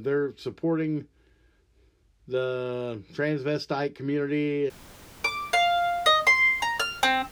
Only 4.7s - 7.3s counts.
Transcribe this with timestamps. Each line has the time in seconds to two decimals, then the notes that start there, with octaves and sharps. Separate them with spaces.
5.24 D6
5.53 F5
6.06 D#5
6.27 C6
6.62 A#5
6.80 F6
7.03 C4